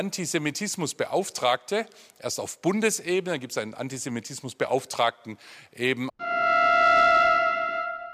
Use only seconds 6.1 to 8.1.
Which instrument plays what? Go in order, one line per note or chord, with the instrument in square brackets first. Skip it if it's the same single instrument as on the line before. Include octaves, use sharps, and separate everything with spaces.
[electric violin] E5 F5